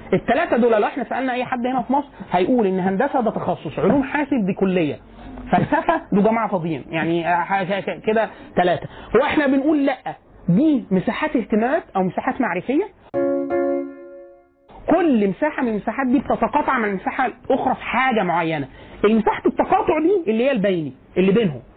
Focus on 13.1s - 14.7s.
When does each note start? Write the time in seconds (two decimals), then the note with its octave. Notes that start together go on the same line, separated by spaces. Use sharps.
13.14 C#4 F4
13.50 C#4 F4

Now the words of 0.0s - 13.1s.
الثلاثه دول لو إحنا سألنا أي حد هنا في مصر هيقول إن هندسة ده تخصص علوم حاسب دي كلية. فلسفة دول جماعة فاضيين يعني كده ثلاثة هو إحنا بنقول لأ دي مساحات اهتمامات أو مساحات معرفية.